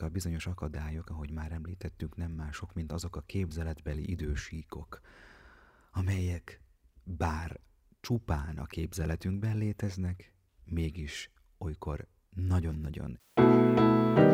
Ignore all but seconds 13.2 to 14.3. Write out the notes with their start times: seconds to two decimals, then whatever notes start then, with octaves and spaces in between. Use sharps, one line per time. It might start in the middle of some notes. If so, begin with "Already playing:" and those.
13.37 B2 A3 E4
13.77 B2 A3 E4
14.16 D#3 G3 B3 D#4 G4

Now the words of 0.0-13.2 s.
a bizonyos akadályok, ahogy már említettük, nem mások, mint azok a képzeletbeli idősíkok, amelyek bár csupán a képzeletünkben léteznek, mégis olykor nagyon-nagyon